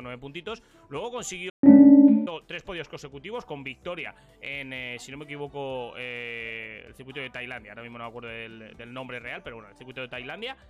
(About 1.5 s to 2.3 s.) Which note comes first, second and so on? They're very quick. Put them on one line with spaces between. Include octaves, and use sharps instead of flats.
C#4 D4 A3